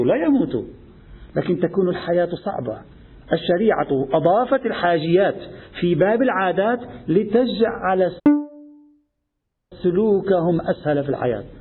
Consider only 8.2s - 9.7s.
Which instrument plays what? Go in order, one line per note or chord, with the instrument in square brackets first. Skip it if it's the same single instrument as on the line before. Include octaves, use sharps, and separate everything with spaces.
[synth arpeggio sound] D4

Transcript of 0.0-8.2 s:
لا يموتوا. لكن تكون الحياة صعبة. الشريعة أضافت الحاجيات في باب العادات لتجعل